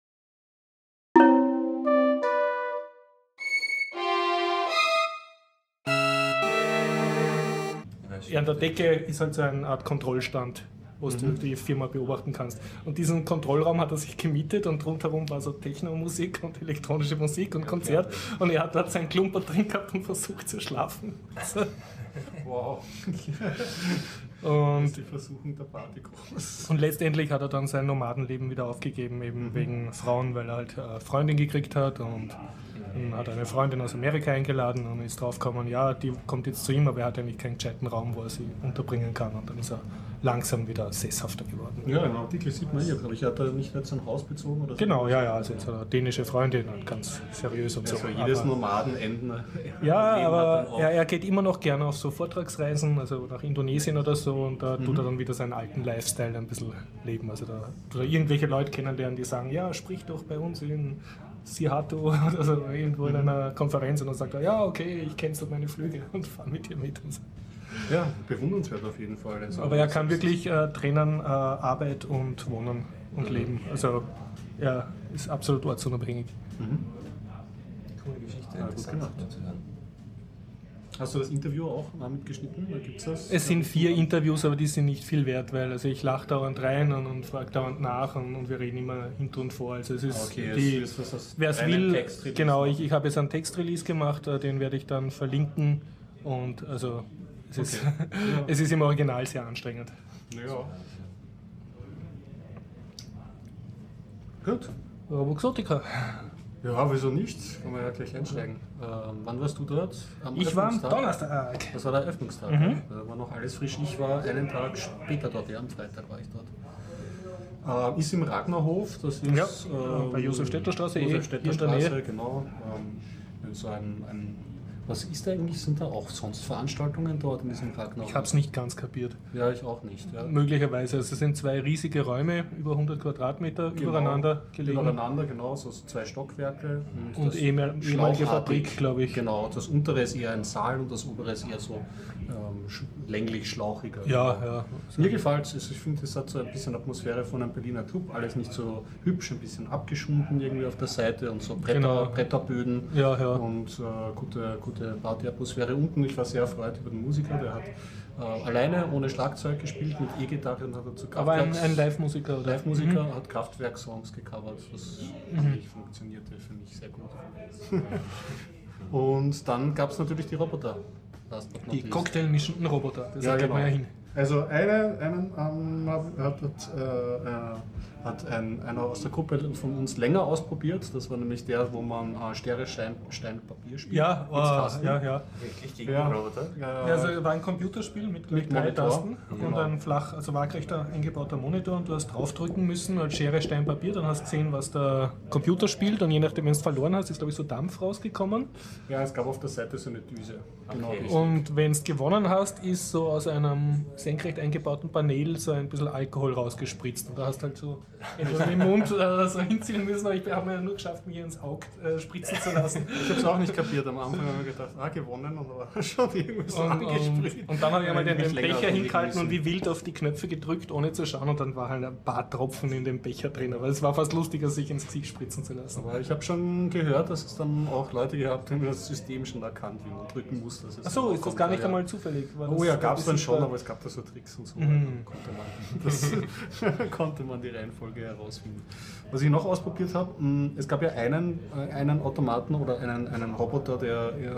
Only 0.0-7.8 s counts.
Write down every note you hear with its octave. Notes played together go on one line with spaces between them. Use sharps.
C4 E4 C#5
D5
B4 D5
C#7
F4 G4
E5 D#6 C7
C#3 E5 E6 F6
D#3 A3 G4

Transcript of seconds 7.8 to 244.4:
ja, an der Decke ist halt so eine Art Kontrollstand wo mhm. du die Firma beobachten kannst. Und diesen Kontrollraum hat er sich gemietet und rundherum war so Techno-Musik und elektronische Musik und ja, Konzert. Klar. Und er hat dort seinen Klumper drin gehabt und versucht zu schlafen. wow. Und, die versuchen der Party groß. Und letztendlich hat er dann sein Nomadenleben wieder aufgegeben, eben mhm. wegen Frauen, weil er halt eine Freundin gekriegt hat und dann hat eine Freundin aus Amerika eingeladen und ist draufgekommen, ja, die kommt jetzt zu ihm, aber er hat eigentlich keinen gescheiten Raum, wo er sie unterbringen kann. Und dann ist er langsam wieder sesshafter geworden. Ja, im Artikel sieht man hier, glaube ich, hat er nicht jetzt ein Haus bezogen oder so? Genau, ja, ja, also jetzt hat er eine dänische Freundin und ganz seriös und so. Also jedes Nomadenenden. Ja, aber er, er, geht immer noch gerne auf so Vortragsreisen, also nach Indonesien oder so und da mhm. tut er dann wieder seinen alten Lifestyle ein bisschen leben. Also da tut er irgendwelche Leute kennenlernen, die sagen, ja, sprich doch bei uns in Seattle oder so irgendwo in einer Konferenz und dann sagt er, ja, okay, ich cancel meine Flüge und fahre mit dir mit. Und so. Ja, bewundernswert auf jeden Fall. Also Aber er kann wirklich äh, trennen äh, Arbeit und Wohnen und Leben. Also er ist absolut ortsunabhängig. Mhm. Coole Geschichte, ja, gut gemacht. Hast du das Interview auch mitgeschnitten? Oder gibt's das? Es sind vier Interviews, aber die sind nicht viel wert, weil also ich lache dauernd rein und, und frage dauernd nach und, und, wir reden immer hinter und vor. Also es ist okay, die, wer es will, genau, ich, ich habe jetzt einen Textrelease gemacht, äh, den werde ich dann verlinken und also es, okay. ist, ja. es ist im Original sehr anstrengend. Ja. Gut. Roboxotica. Ja, wieso nicht? Kann man ja gleich einsteigen. Ähm, wann warst du dort? Am ich war am Donnerstag. Das war der Eröffnungstag. Mhm. Da war noch alles frisch. Ich war einen Tag später dort, ja, am Freitag war ich dort. Äh, ist im Ragnarhof, das ist ja, äh, bei Josef Städter Straße, Josef Städter Straße, genau. Ähm, so ein, ein was ist da eigentlich? Sind da auch sonst Veranstaltungen dort in diesem Park noch? Ich habe es nicht ganz kapiert. Ja, ich auch nicht. Ja. Möglicherweise. Also es sind zwei riesige Räume, über 100 Quadratmeter, genau, übereinander gelegen. Übereinander, genau, so zwei Stockwerke. Und, und ehemalige Fabrik, glaube ich. Genau, das untere ist eher ein Saal und das obere ist eher so ähm, länglich schlauchiger. Ja, ja. Mir gefällt es. Ich finde, es hat so ein bisschen Atmosphäre von einem Berliner Club. Alles nicht so hübsch, ein bisschen abgeschunden irgendwie auf der Seite und so Bretter, genau. Bretterböden. Ja, ja. Und äh, gute, gute gute Partyatmosphäre unten. Ich war sehr erfreut über den Musiker, der hat äh, alleine, ohne Schlagzeug gespielt, mit E-Gitarre und hat dazu Aber ein, ein Live-Musiker oder? Live-Musiker, Mhm. hat Kraftwerk-Songs gecovert, was eigentlich funktionierte für mich sehr gut. und dann gab es natürlich die Roboter. Die cocktailmischenden Roboter, das Ja, genau. man ja hin. Also eine, einen ähm, hat, äh, hat ein, einer aus der Gruppe von uns länger ausprobiert. Das war nämlich der, wo man äh, Stere, Stein, Stein, Papier spielt. Ja, Mit oh, Tasten. ja, ja. Wirklich gegen Ja. den Roboter? Ja, also war ein Computerspiel mit, Mit drei Monitor. Tasten und Genau. ein flach, also waagrechter eingebauter Monitor und du hast draufdrücken müssen als Schere, Stein, Papier, dann hast du gesehen, was der Computer spielt und je nachdem, wenn du es verloren hast, ist glaube ich so Dampf rausgekommen ja, es gab auf der Seite so eine Düse. Genau, Okay. und wenn du gewonnen hast, ist so aus einem senkrecht eingebauten Panel so ein bisschen Alkohol rausgespritzt und da hast halt so entweder im Mund äh, so hinziehen müssen, aber ich habe mir nur geschafft, mir ins Auge äh, spritzen zu lassen. Ich habe es auch nicht kapiert. Am Anfang habe ich gedacht, ah, gewonnen und war schon irgendwie so Und, angespritzt. und, und dann habe ich einmal den, den Becher hingehalten und wie wild auf die Knöpfe gedrückt, ohne zu schauen. Und dann war halt ein paar Tropfen in dem Becher drin. Aber es war fast lustiger, sich ins Gesicht spritzen zu lassen. Aber ich habe schon gehört, dass es dann auch Leute gehabt haben, die das System schon erkannt, wie man drücken muss. Dass es Achso, ist das gar nicht Ja. einmal zufällig? Oh das- ja, gab es das dann schon, aber es gab da so Tricks und so. Mhm. Konnte man, das konnte man die Reihenfolge herausfinden. Was ich noch ausprobiert habe, mh, es gab ja einen, äh, einen Automaten oder einen, einen Roboter, der